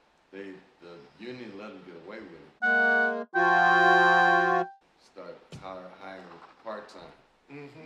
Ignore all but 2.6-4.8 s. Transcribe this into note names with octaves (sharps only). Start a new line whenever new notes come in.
G#3 A#3 F#5
F3 F4 F#4 G5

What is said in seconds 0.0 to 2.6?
they the union let them get away with it.